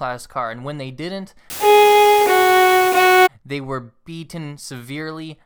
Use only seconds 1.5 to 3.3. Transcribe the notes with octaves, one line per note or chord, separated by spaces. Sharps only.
G#4
F#4
F#4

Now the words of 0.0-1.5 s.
class car. And when they didn't,